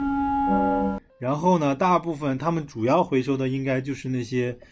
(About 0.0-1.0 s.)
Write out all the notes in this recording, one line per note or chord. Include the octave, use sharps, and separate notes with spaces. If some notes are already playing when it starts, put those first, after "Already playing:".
Already playing: C#4
B2 G3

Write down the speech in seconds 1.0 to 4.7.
然后呢，大部分他们主要回收的应该就是那些，